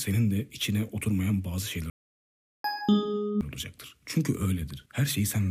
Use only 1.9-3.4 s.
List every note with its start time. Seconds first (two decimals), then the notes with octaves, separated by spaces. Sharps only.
2.64 G#5
2.89 G#3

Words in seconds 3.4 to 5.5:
olacaktır. Çünkü öyledir. Her şeyi sen